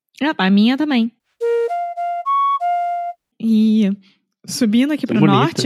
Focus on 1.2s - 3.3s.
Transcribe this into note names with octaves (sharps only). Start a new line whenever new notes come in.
A#4
F5
F5
C#6
F5